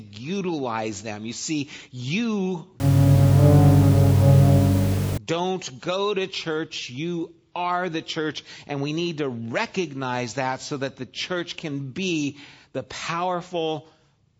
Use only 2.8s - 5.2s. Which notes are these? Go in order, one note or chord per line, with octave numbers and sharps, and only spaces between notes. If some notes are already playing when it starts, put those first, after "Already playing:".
Already playing: G1 F#2 C#3
D3
C#3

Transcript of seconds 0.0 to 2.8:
utilize them. You see, you